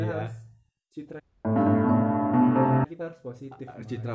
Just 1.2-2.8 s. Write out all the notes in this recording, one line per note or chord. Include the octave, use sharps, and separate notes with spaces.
A2
G2
A2
B2
A2
B2
C3